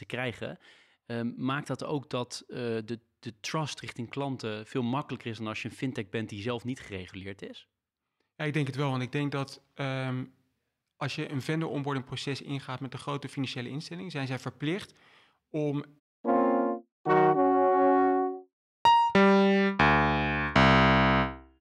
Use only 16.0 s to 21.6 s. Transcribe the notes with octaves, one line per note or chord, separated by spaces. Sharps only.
A#3 C4 C#4 F4
D#3 F#3 F#4
C#4 F#4
A#5
G3
D2
C2